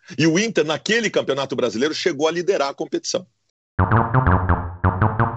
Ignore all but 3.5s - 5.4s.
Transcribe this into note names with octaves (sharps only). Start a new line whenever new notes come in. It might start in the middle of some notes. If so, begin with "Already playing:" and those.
F#2
A2
A#2
C3
F2
F#2
F2
F#2
A2
A#2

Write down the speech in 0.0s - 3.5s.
e o Inter, naquele campeonato brasileiro, chegou a liderar a competição.